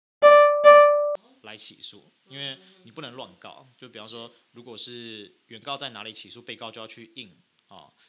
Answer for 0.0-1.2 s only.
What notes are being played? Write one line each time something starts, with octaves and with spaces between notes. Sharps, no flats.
D5
D5